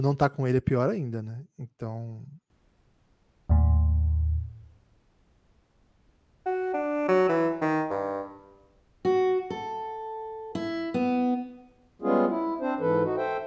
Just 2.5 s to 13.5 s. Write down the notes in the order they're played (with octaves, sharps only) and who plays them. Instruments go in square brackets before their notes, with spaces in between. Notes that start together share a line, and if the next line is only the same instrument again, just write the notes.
[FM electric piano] D#2 A2
[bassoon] F#4
D4
F#3
E3
D#3
G2
[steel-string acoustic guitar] F#4
A4
E4
B3
[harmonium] G3 G#3 B3 C#4 F4 G#4
E4
C4 D4 C5
G#2 E3 A4 B4
D#4 F#4
A4 C5 E5 G5